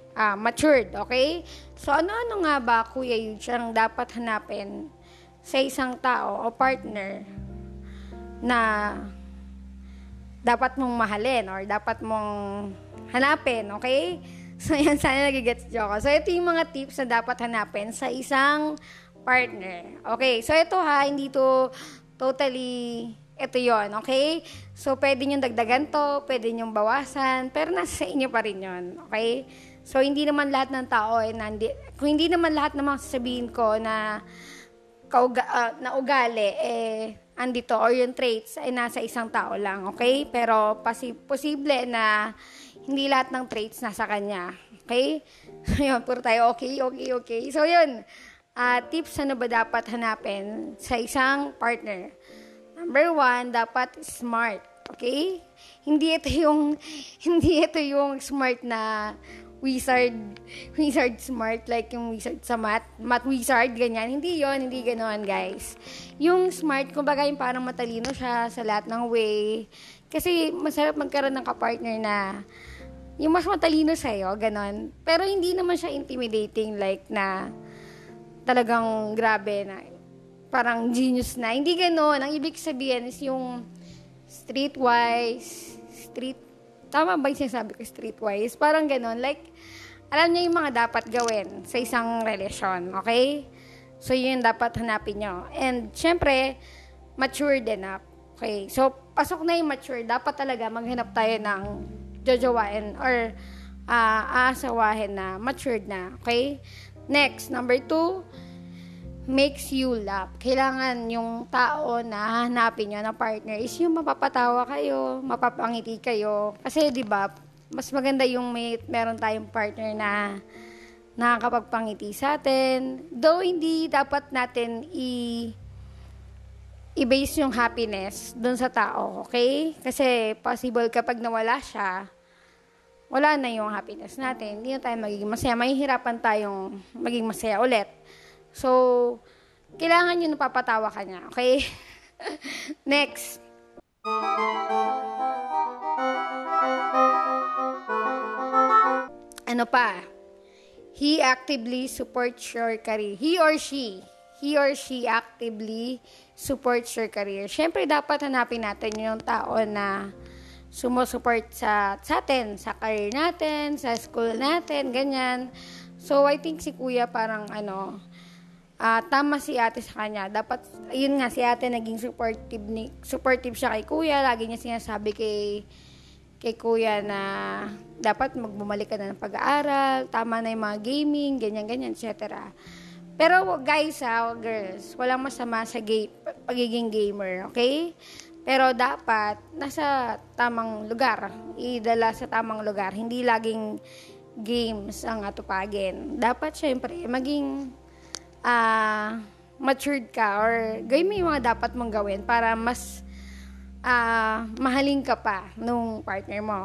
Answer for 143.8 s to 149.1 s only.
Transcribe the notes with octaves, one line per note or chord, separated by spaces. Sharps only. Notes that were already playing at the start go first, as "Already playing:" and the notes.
A3 D#6
E4 G4 D#6
A3 C6
B5
E4 G4
A3 G5
C4 E4
A3
C4 E4
B3
D#4 G4
B3
D#4 G4
C4 F#5
E4 G4
C4
E4 G4
E5
C4 F#5
E4 G4
C4 D#5
E4 G4
C4
F#4
C4
F#4
A3 B4
C4 F#4
A3
C4 F#4
C4 A4
F#4 A4
C4 B4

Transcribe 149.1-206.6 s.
Ano pa? He actively supports your career. He or she. He or she actively supports your career. Siyempre, dapat hanapin natin yung tao na sumusupport sa, sa atin, sa career natin, sa school natin, ganyan. So, I think si kuya parang ano, uh, tama si ate sa kanya. Dapat, yun nga, si ate naging supportive, ni, supportive siya kay kuya. Lagi niya sinasabi kay, kay kuya na dapat magbumalik ka na ng pag-aaral, tama na yung mga gaming, ganyan-ganyan, etc. Pero guys, ha, girls, walang masama sa ga- pagiging gamer, okay? Pero dapat nasa tamang lugar, idala sa tamang lugar, hindi laging games ang atupagin. Dapat syempre maging uh, matured ka or gawin mo yung mga dapat mong gawin para mas uh, mahalin ka pa nung partner mo.